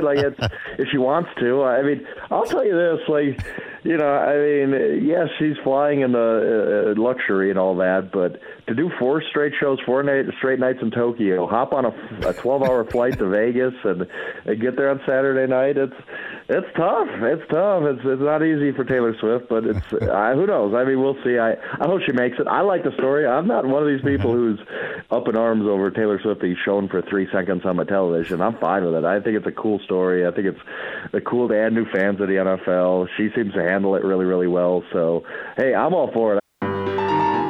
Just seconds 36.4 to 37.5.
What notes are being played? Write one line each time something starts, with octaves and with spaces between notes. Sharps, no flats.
G2
G3
A5
D#3 A#5
A5
A#2 G#5